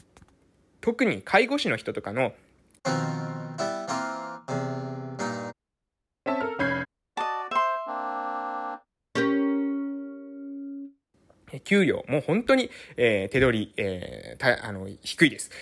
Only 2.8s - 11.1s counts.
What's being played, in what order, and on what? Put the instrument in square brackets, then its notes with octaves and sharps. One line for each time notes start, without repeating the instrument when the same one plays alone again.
[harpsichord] B2 D#3 F3 B3 C4
G3 B3 E4
E3 A#3 C4 F4
E2 C3
G2 A#2 D#4
[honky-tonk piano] C4 C#4 E5 A5
A4 A#4 F6
F1 C#4 B5 G6 G#6 C7
[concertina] F#4 D5 [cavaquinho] D#5 A5
[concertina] C5 [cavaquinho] E5 C6
[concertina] A#3 C4 D4
[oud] C#4 G4 A#4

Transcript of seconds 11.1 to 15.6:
給料、もう本当に、えー、手取り、えー、た、あの、低いです。